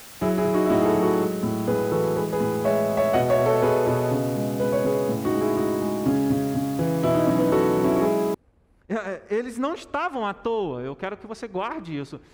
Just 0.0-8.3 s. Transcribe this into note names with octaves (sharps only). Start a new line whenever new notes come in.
F#3 E4 G#4
E4 G#4
F#3
D#4 F#4
E4
A2 D#4 F#4
G#4
F#4 A4
F#3
F#4 A4
G#3
A2
A2 G#4 B4
E3 F#4 A4
G#3 G#4 B4
G#4 B4
A2
G#3 C#5 E5
G#3
C#5 E5
B2 D#5 F#5
C#5 E5
B2
A4 C#5
B2 G#4 B4
B2
C#3
G#3
G#3 B4
C#5
C#3 G#4 B4
A2
D#4 F#4
G#3
E4 G#4
G#3 D#4 F#4
G#3
C#3 C#4
C#3
C#3
E3
B2 E4
D#4
F#3 C#4
B3 D#4
F#3 F#4 A4
F#3
C#4 E4
F#4
G#3 E4 G#4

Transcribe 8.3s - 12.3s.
É, é, eles não estavam à toa, eu quero que você guarde isso.